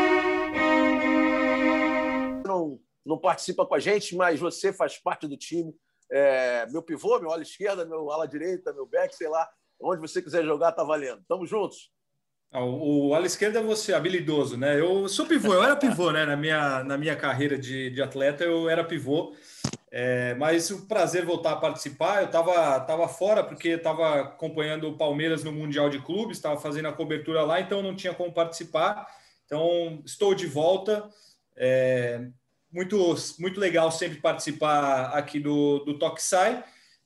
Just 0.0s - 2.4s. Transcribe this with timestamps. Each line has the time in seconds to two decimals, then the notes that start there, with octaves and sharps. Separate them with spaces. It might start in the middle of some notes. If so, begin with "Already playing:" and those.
Already playing: D#4 F#4
0.54 C4 D#4
0.98 C4 D#4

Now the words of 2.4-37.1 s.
não, não participa com a gente, mas você faz parte do time. É, meu pivô, meu ala esquerda, meu ala direita, meu back, sei lá, onde você quiser jogar, tá valendo. Tamo juntos. Ah, o, o ala esquerda é você, habilidoso, né? Eu sou pivô, eu era pivô, né? Na minha, na minha carreira de, de atleta, eu era pivô. É, mas o prazer voltar a participar. Eu estava tava fora porque estava acompanhando o Palmeiras no Mundial de Clubes, estava fazendo a cobertura lá, então não tinha como participar. Então estou de volta. É, muito, muito legal sempre participar aqui do, do Toque Sai.